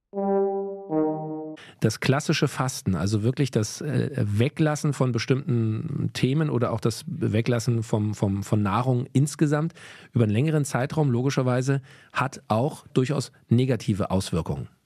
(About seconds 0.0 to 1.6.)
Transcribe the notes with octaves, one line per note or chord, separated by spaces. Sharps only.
G3
D#3